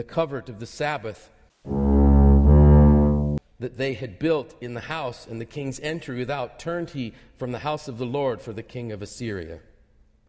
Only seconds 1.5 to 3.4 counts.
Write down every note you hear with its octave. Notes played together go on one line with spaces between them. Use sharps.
C#2
D2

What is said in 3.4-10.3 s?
that they had built in the house and the king's entry without turned he from the house of the Lord for the king of Assyria.